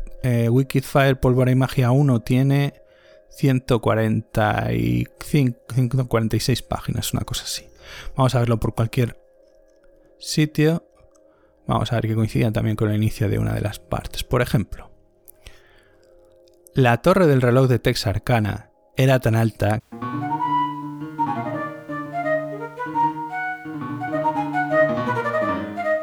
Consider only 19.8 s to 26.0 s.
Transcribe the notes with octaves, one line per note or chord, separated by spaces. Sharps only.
A#2
B2
D3
F#5
D#3 A#5
B5
D3
D3
D#3
D3 A#5
B2 G#5
A#2 F5
D3 D#5
D#3 D5
D3 D5
D3
F5
D3 D#5
G#4
A#4
B4
D#3
D3 A#5
D#3
F#5
D#3
D3
B2
D3
F#5
D#3
D3 D#5
D#3 A#5
D3 G#5
F#5
D#3 D#5
D3
A#2
B2
A#2 B4
A#4
D5
D#5
G#2 D5
F#2
G#2
F5
D#5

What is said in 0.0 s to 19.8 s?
Eh, Wikidfire Pólvora y Magia 1 tiene 145, 146 páginas, una cosa así. Vamos a verlo por cualquier sitio. Vamos a ver que coincida también con el inicio de una de las partes. Por ejemplo, la torre del reloj de Texarkana era tan alta